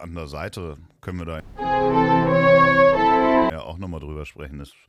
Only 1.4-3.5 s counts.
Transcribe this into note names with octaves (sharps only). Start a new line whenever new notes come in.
C3 E3 C4 G#4
A4
C#5
F#3 C4 E4 A4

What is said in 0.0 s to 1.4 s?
an der Seite können wir da